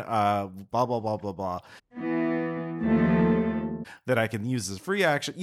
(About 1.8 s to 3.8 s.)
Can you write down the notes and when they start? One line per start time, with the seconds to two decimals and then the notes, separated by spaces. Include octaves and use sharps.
1.95 E3 B3
2.80 D#2 F3 A3 A4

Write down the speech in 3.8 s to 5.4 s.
that I can use as free action.